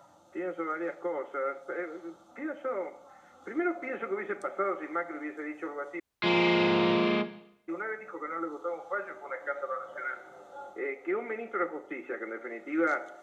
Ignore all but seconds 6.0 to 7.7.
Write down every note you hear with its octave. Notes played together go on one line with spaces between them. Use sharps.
F3 G#3 A#3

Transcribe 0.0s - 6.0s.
Pienso varias cosas. Eh, pienso, primero pienso que hubiese pasado si Macri hubiese dicho algo así.